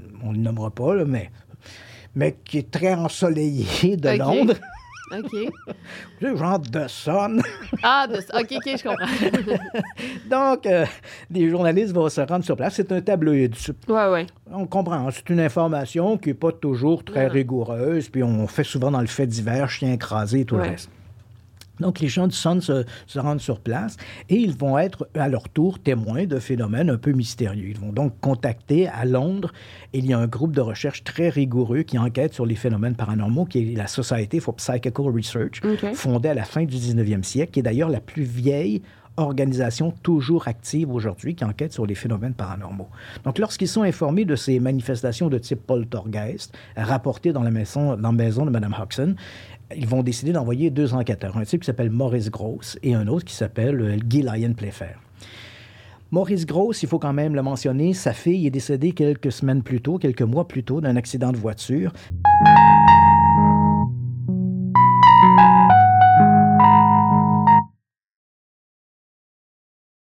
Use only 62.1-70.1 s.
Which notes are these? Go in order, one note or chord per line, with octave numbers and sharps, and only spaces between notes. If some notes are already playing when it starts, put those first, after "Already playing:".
Already playing: F2
G#5
D#3 G#3 G#5
A#5
F2 A#5
D#3 G#3
B2
F#3
B2 B5
B5
A#5
F#3
G#5
G#2 F#5
F#5
D#3 G#3
B5
G#2 A#5
D#3 G#3
A#5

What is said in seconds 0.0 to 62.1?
on ne le nommera pas, là, mais, mais qui est très ensoleillé de. Londres, OK. le genre de Sun. Ah, de... OK, OK, je comprends. Donc, euh, des journalistes vont se rendre sur place. C'est un tabloïd. Ouais, ouais. On comprend. C'est une information qui n'est pas toujours très Non. rigoureuse. Puis on fait souvent dans le fait divers, chien écrasé et tout Ouais. le reste. Donc, les gens du Sun se, se rendent sur place et ils vont être à leur tour témoins de phénomènes un peu mystérieux. Ils vont donc contacter à Londres. Il y a un groupe de recherche très rigoureux qui enquête sur les phénomènes paranormaux, qui est la Society for Psychical Research, fondée à la fin du 19e siècle, qui est d'ailleurs la plus vieille organisation toujours active aujourd'hui qui enquête sur les phénomènes paranormaux. Donc, lorsqu'ils sont informés de ces manifestations de type poltergeist rapportées dans la maison, dans la maison de Mme Hodgson, ils vont décider d'envoyer deux enquêteurs, un type qui s'appelle Maurice Gross et un autre qui s'appelle euh, Guy Lyon Playfair. Maurice Gross, il faut quand même le mentionner, sa fille est décédée quelques semaines plus tôt, quelques mois plus tôt, d'un accident de voiture.